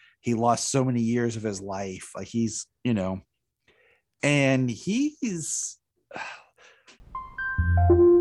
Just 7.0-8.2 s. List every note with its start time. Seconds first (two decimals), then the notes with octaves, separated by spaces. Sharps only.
7.15 C6
7.38 G6
7.58 F2
7.77 F5
7.90 F4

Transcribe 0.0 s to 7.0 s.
He lost so many years of his life. Like he's, you know, and he's